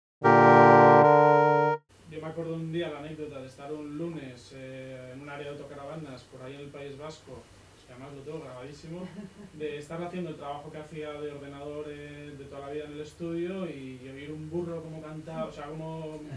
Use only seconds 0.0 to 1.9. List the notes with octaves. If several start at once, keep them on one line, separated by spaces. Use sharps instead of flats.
A#2 D3 G4 A#4
A#4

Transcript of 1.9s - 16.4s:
yo me acuerdo un día la anécdota de estar un lunes eh, en un área de autocaravanas por ahí en el País Vasco, que además lo tengo grabadísimo, de estar haciendo el trabajo que hacía de ordenador eh, de toda la vida en el estudio y, oír un burro como cantaba, o sea, como